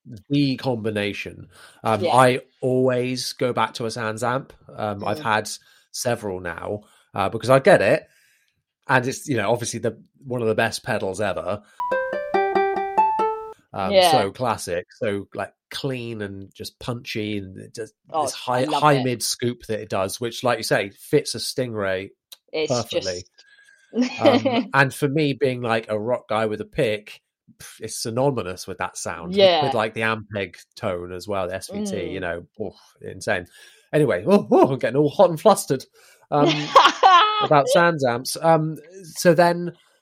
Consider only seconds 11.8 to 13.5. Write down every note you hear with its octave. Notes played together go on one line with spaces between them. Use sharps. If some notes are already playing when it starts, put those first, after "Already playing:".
Already playing: B5
C5
D5
G4
G4
G4
A5
A4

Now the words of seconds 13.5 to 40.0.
Um, Yeah. So classic, so like clean and just punchy, and it just Oh, this high high it. mid scoop that it does, which like you say fits a Stingray It's perfectly. just. um, and for me being like a rock guy with a pick it's synonymous with that sound with- Yeah. with, like the ampeg tone as well the svt you Mm. know oof, insane anyway oh, oh, i'm getting all hot and flustered um, about sans amps um, so then